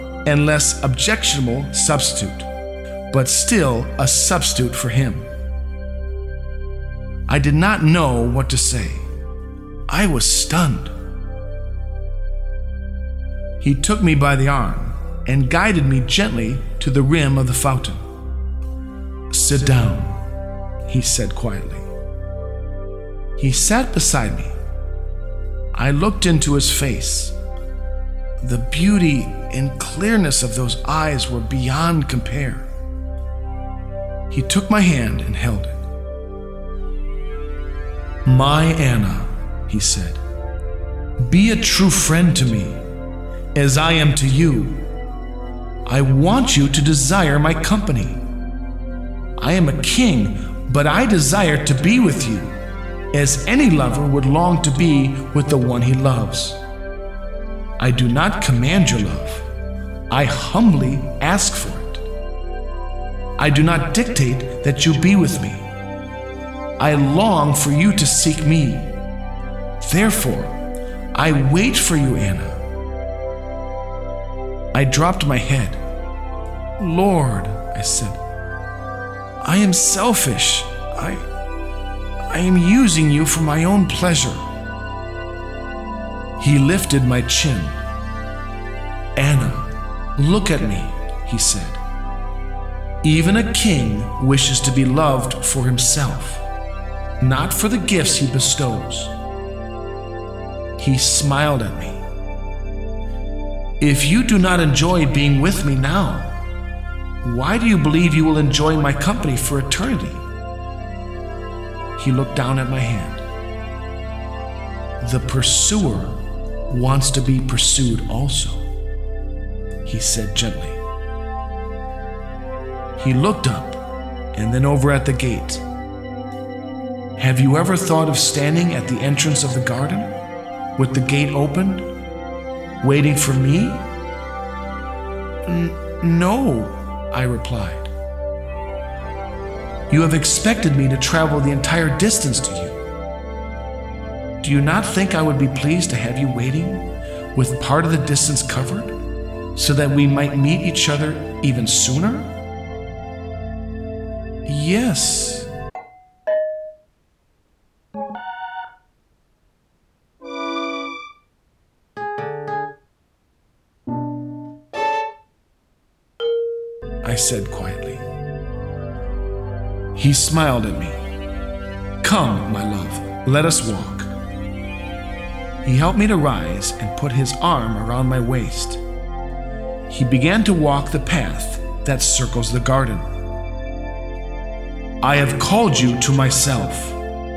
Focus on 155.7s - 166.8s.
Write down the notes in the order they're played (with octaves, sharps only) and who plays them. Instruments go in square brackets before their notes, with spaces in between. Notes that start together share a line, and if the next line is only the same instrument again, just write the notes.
[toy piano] F#5
D#5
[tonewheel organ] G#3 C#5 G#5
F#5 A#5 F#6 A6
[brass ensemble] C#4 E4 B4 [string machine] D6
[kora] G#4
D3
G#4
[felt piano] B2 D4
[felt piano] G#4 C#5 D5 [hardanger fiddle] A4 A5
[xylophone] A#4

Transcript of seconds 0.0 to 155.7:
and less objectionable substitute, but still a substitute for Him. I did not know what to say. I was stunned. He took me by the arm and guided me gently to the rim of the fountain. Sit down, he said quietly. He sat beside me. I looked into his face. The beauty and clearness of those eyes were beyond compare. He took my hand and held it. My Anna, he said, be a true friend to me, as I am to you. I want you to desire my company. I am a king, but I desire to be with you, as any lover would long to be with the one he loves. I do not command your love, I humbly ask for it. I do not dictate that you be with me. I long for you to seek me. Therefore, I wait for you, Anna. I dropped my head. Lord, I said, I am selfish. I, I am using you for my own pleasure. He lifted my chin. Anna, look at me, he said. Even a king wishes to be loved for himself not for the gifts he bestows. He smiled at me. If you do not enjoy being with me now, why do you believe you will enjoy my company for eternity? He looked down at my hand. The pursuer wants to be pursued also, he said gently. He looked up and then over at the gate. Have you ever thought of standing at the entrance of the garden with the gate opened, waiting for me? no, I replied. You have expected me to travel the entire distance to you. Do you not think I would be pleased to have you waiting with part of the distance covered so that we might meet each other even sooner? Yes,